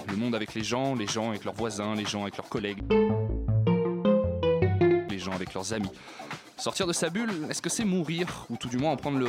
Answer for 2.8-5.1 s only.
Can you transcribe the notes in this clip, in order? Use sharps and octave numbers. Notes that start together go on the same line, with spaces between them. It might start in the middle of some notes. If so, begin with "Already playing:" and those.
Already playing: A1
G#3 A4
A2
A1
A2
F3 A#4
F3
G#3 C5
F2
E3 B4
G2 F#4
E3 F4
F4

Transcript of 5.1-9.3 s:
les gens avec leurs amis. Sortir de sa bulle, est-ce que c'est mourir ou tout du moins en prendre le